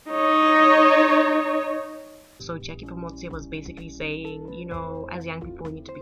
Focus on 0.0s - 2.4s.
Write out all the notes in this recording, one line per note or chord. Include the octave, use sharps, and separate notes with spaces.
D#4 C#5